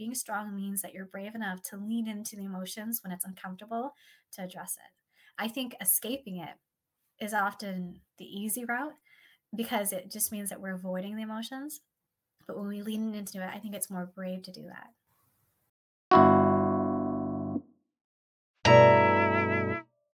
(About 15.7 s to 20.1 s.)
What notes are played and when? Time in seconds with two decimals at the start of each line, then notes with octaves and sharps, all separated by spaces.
16.11 G1 E4 F#4
18.65 G2 B2 A3 E4 D5 A#5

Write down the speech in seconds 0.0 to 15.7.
Being strong means that you're brave enough to lean into the emotions when it's uncomfortable to address it. I think escaping it is often the easy route because it just means that we're avoiding the emotions. But when we lean into it, I think it's more brave to do that.